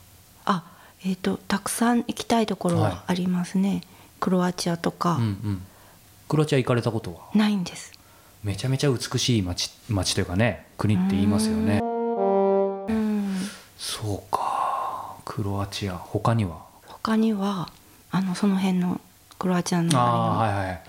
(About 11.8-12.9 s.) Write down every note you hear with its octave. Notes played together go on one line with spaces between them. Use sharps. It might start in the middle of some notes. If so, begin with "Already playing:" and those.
Already playing: A#3
G3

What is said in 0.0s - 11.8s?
あえっ、とたくさん行きたいところはい。はありますね、クロアチアとか、うんうん。クロアチア行かれたことは？ないんです。めちゃめちゃ美しい街街というかね国って言いますよね。